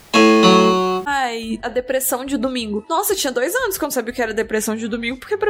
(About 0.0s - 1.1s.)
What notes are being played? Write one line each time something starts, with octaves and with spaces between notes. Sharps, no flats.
A2 G#5
F#3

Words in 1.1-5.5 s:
ai, a depressão de domingo. Nossa, eu tinha dois anos não sabia o que era depressão de domingo, porque pra